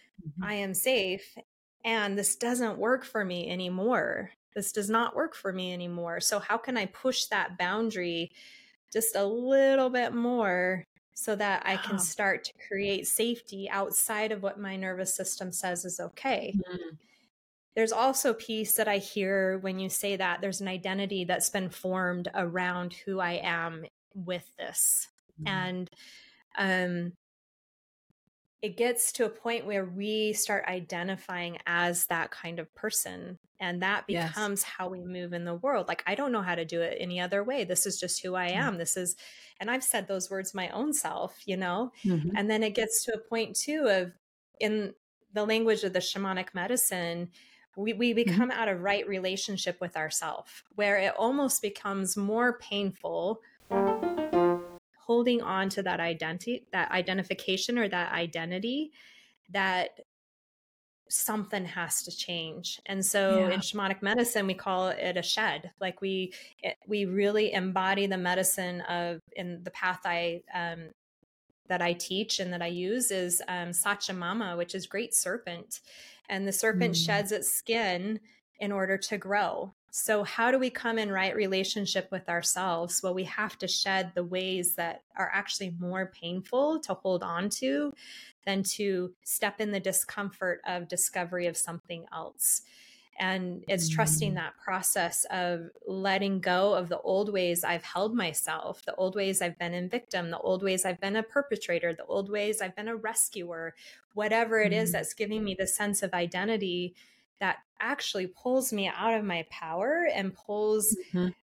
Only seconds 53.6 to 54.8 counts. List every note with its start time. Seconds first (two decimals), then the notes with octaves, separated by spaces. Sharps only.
53.71 G3 A#3
53.87 A4
54.03 F4
54.17 D#4
54.33 F3 F4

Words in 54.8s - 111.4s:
holding on to that identity, that identification or that identity that something has to change. And so yeah. in shamanic medicine we call it a shed. Like we it, we really embody the medicine of in the path I um that I teach and that I use is um, Sachamama, which is great serpent. And the serpent mm. sheds its skin in order to grow. So, how do we come in right relationship with ourselves? Well, we have to shed the ways that are actually more painful to hold on to than to step in the discomfort of discovery of something else. And it's mm. trusting that process of letting go of the old ways I've held myself, the old ways I've been in victim, the old ways I've been a perpetrator, the old ways I've been a rescuer, whatever it is mm. that's giving me the sense of identity that actually pulls me out of my power and pulls mm-hmm.